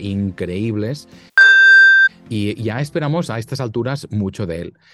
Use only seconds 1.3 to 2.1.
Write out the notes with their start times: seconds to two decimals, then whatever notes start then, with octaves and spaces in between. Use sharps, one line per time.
1.38 G6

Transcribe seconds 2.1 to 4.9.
Y ya esperamos a estas alturas mucho de él.